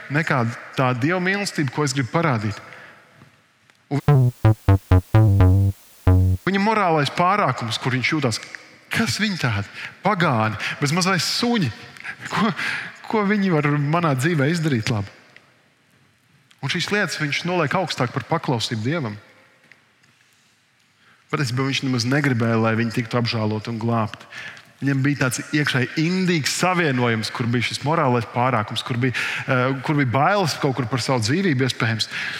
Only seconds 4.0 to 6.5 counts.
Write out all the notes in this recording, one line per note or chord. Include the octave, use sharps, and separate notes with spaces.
D3
C3
B2
A2
G2
F#2
A2
G2
F#2
G2
F#2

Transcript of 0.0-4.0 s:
nekā tā dieva mīlestība, ko es gribu parādīt. Un